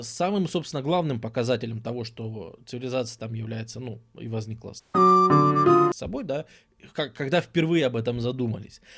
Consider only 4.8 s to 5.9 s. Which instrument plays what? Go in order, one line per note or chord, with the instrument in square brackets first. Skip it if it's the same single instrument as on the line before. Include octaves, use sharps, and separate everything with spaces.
[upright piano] F#3 [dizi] D6 D#6
[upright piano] D3 [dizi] D6
[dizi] D6
[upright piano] F4 [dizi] D#6